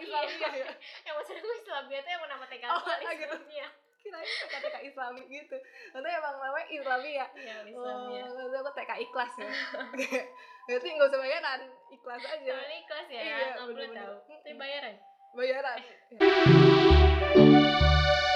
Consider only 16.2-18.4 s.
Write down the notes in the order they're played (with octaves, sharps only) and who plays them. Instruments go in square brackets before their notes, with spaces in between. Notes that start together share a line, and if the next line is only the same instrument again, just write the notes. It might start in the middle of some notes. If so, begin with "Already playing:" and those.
Already playing: [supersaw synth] E4 F#4 G4
[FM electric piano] C#3 E3
[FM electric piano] D2 [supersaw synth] F#4
[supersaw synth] D5
[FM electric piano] D3 A3 D4 F#4
[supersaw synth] F#5
[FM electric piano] D2 [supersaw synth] F#5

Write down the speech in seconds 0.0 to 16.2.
Islamiyah ya? Yang maksud aku Islamiyah tuh emang nama TK Oh, aku al gitu. Islamiyah kirain TK TK Islami gitu nanti emang namanya Islamiyah iya al Oh, Islamiyah nanti aku TK ikhlas ya. Berarti nggak usah bayaran, ikhlas aja. namanya ikhlas ya Iya, nggak perlu tahu tapi bayaran Bayaran. Ya